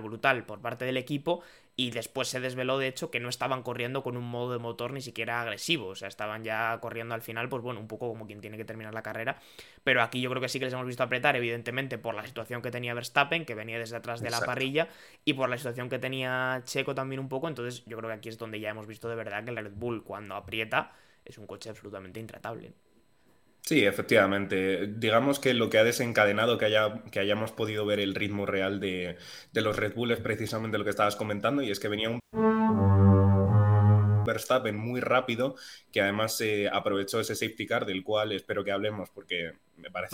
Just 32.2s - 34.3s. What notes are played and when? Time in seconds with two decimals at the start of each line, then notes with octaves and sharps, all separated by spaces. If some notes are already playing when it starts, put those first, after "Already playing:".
32.35 A3
32.73 G2
33.47 G#2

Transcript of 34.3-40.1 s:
Verstappen muy rápido, que además eh, aprovechó ese safety car, del cual espero que hablemos, porque me parece.